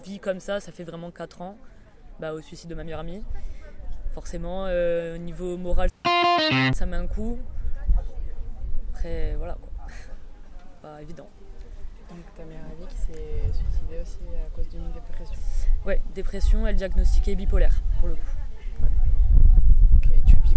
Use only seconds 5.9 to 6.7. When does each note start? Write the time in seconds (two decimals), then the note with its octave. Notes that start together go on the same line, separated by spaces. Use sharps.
6.06 F4
6.24 F4
6.38 D#4
6.51 C3